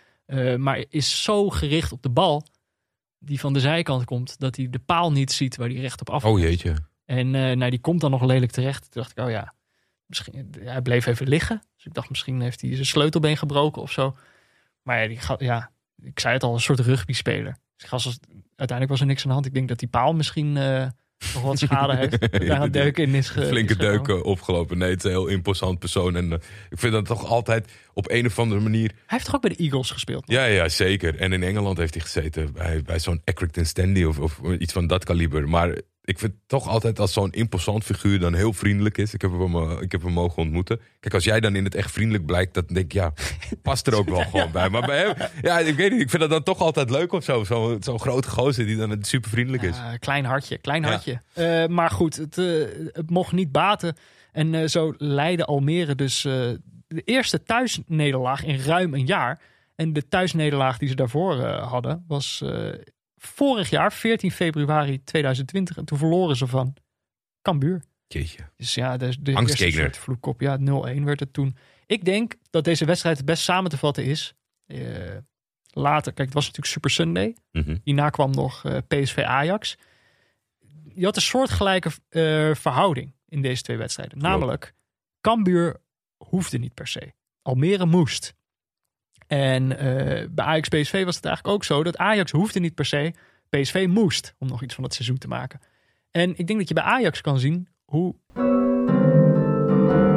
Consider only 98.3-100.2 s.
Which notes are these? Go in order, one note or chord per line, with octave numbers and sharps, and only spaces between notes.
B3 G4 C#5 E5
D3 D#3 G3 C4 G4
A4
G3 B3 C4 D#4 D6
D#2 F#5 B5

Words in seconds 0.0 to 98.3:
Eh, maar is zo gericht op de bal, die van de zijkant komt, dat hij de paal niet ziet waar hij recht op af Oh jeetje. En eh, nou, die komt dan nog lelijk terecht. Toen dacht ik, oh ja, misschien, hij bleef even liggen. Dus ik dacht, misschien heeft hij zijn sleutelbeen gebroken of zo. Maar ja, die, ja ik zei het al, een soort rugby-speler. Dus uiteindelijk was er niks aan de hand. Ik denk dat die paal misschien nog wat schade heeft. Daar een deuk in is ge- Flinke deuken opgelopen. Nee, het is een heel imposant persoon. En eh, ik vind dat toch altijd op een of andere manier... Hij heeft toch ook bij de Eagles gespeeld? Ja, ja, zeker. En in Engeland heeft hij gezeten bij, bij zo'n Accrington Stanley of, of iets van dat kaliber. Maar ik vind toch altijd als zo'n imposant figuur dan heel vriendelijk is. Ik heb, hem, eh, ik heb hem mogen ontmoeten. Kijk, als jij dan in het echt vriendelijk blijkt, dan denk ik, ja, past er ook wel gewoon bij. Maar bij hem, ja, ik weet niet, ik vind dat dan toch altijd leuk of zo. Zo'n zo'n grote gozer die dan super vriendelijk is. Ja, klein hartje, klein Ja. hartje. Eh, maar goed, het, eh, het mocht niet baten. En zo leidde Almere dus de eerste thuisnederlaag in ruim een jaar. En de thuisnederlaag die ze daarvoor hadden was vorig jaar, 14 februari 2020. En toen verloren ze van Cambuur. Jeetje. Dus ja, de, eerste soort vloek op. Ja, 0-1 werd het toen. Ik denk dat deze wedstrijd het best samen te vatten is. Eh, later, kijk, het was natuurlijk Super Sunday. Mhm. Hierna kwam nog eh, PSV Ajax. Je had een soortgelijke eh, verhouding in deze twee wedstrijden. Namelijk, Cambuur hoefde niet per se. Almere moest. En eh, bij Ajax PSV was het eigenlijk ook zo dat Ajax hoefde niet per se. PSV moest om nog iets van het seizoen te maken. En ik denk dat je bij Ajax kan zien hoe